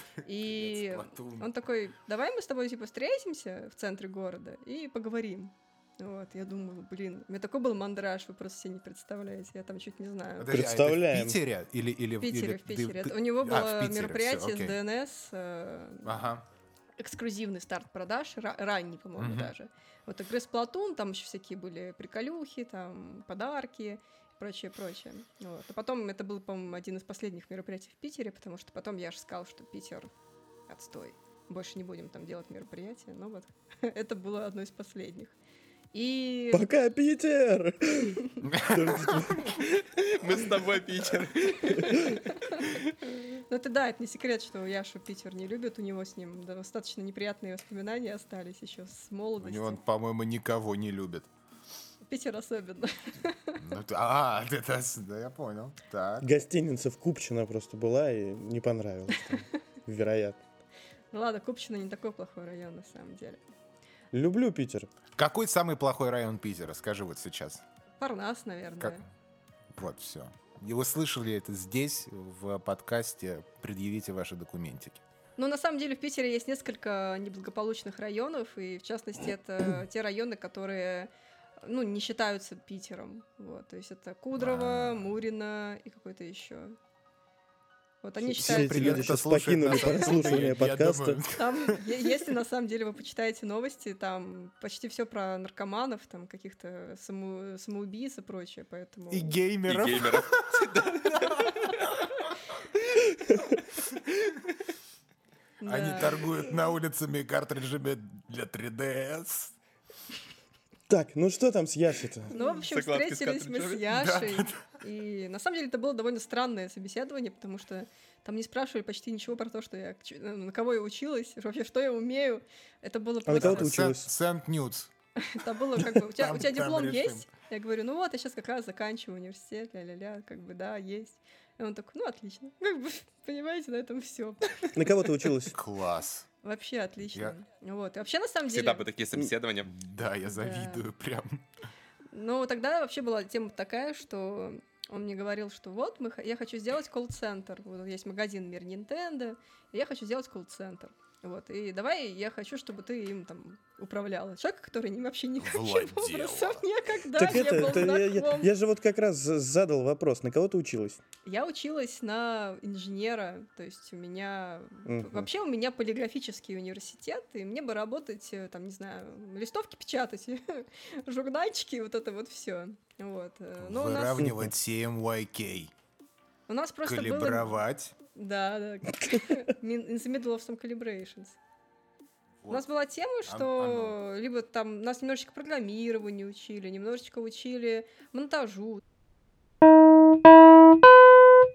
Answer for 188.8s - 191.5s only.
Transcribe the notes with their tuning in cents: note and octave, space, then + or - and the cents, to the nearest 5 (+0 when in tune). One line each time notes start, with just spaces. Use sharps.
D#4 +30
E4 -30
B4 +40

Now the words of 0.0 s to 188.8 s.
И он такой, давай мы с тобой типа встретимся в центре города и поговорим. Вот, я думаю, блин, у меня такой был мандраж, вы просто себе не представляете, я там чуть не знаю. Подожди, а это Представляем. в Питере? Или, или, В Питере, или в Питере. ты- У него А, было Питере, мероприятие всё, с. ДНС, э, Ага. Эксклюзивный старт продаж, ра- ранний, по-моему, Мгм. даже. Вот игры Splatoon, там еще всякие были приколюхи, там подарки и прочее, прочее. Вот. А потом это был, по-моему, один из последних мероприятий в Питере, потому что потом я же сказал, что Питер отстой. Больше не будем там делать мероприятия, но вот это было одно из последних. И пока, Питер! Мы с тобой, Питер. ну это да, это не секрет, что Яшу Питер не любит, у него с ним достаточно неприятные воспоминания остались еще с У молодости. него он, по-моему, никого не любит. Питер особенно. Ну, А, это, да, я понял. Так. Гостиница в Купчино просто была и не понравилась. Вероятно. Ну ладно, Купчино не такой плохой район на самом деле. Люблю Питер. Какой самый плохой район Питера? Скажи вот сейчас. Парнас, наверное. Как? Вот, все. И вы слышали это здесь, в подкасте «Предъявите ваши документики». Ну, на самом деле, в Питере есть несколько неблагополучных районов, и, в частности, это те районы, которые ну, не считаются Питером. Вот, то есть это Кудрово, А. Мурино и какой-то еще. Вот они Все считаются... эти люди сейчас покинули прослушивание подкаста. Там, если на самом деле вы почитаете новости, там почти все про наркоманов, там каких-то саму- самоубийц и прочее, поэтому... И И геймеров. геймеров. да. Они торгуют на улицами картриджами для 3DS. Так, ну что там с Яшей-то? Ну, в общем, Закладки встретились мы с? Яшей. И на самом деле это было довольно странное собеседование, потому что там не спрашивали почти ничего про то, что я к- ну, на кого я училась, вообще что я умею. Это было А на кого ты просто... училась? Сент Ньюдс. Это было как бы, у тебя, Там- у тебя диплом есть? Я говорю, ну вот, я сейчас как раз заканчиваю университет, ля-ля-ля, как бы, да, есть. И он такой, ну, отлично. Как бы, понимаете, на этом все. На кого ты училась? Класс. Вообще отлично. Вот. И вообще, на самом деле... Всегда бы такие собеседования. Да, я завидую прям. Ну, тогда вообще была тема такая, что он мне говорил, что вот, мы, я хочу сделать колл-центр. Вот есть магазин Мир Nintendo, и я хочу сделать колл-центр. Вот, и давай я хочу, чтобы ты им там управляла. Человек, который не, вообще никаким Владела. образом никогда Так не это, был это я, я- я же вот как раз задал вопрос, на кого ты училась? Я училась на инженера, то есть у меня... Мгм. Вообще у меня полиграфический университет, и мне бы работать, э, там, не знаю, листовки печатать, журнальчики, вот это вот все. Вот. э, Но у нас, Выравнивать CMYK. у нас просто было... Калибровать. Да, да. In the middle of some calibrations. У Вот. нас была тема, Ан- что либо там нас немножечко программированию учили, немножечко учили монтажу.